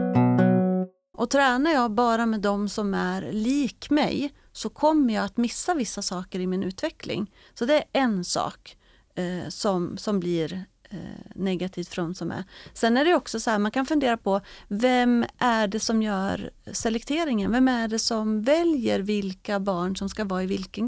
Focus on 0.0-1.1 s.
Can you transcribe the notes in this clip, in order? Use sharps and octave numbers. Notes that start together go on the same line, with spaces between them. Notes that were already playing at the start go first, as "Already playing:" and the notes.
Already playing: F#3 B3
B2
F#3